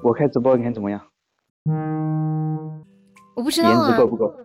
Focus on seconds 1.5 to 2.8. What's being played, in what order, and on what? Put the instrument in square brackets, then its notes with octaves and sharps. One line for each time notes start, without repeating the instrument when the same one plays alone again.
[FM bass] D#3